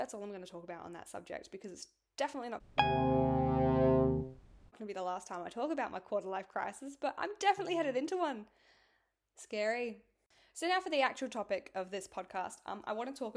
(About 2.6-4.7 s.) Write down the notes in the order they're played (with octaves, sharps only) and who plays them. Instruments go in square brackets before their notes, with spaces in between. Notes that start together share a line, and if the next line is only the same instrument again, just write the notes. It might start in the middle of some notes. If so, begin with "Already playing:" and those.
[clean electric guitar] D#2 G#5 [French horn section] C3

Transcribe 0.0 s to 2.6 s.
that's all I'm going to talk about on that subject because it's definitely not